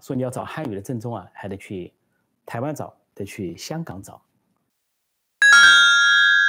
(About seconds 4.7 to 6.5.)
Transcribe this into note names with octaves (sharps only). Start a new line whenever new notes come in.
G#6
F6
G6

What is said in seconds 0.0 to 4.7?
说你要找汉语的正宗啊，还得去台湾找。得去香港找，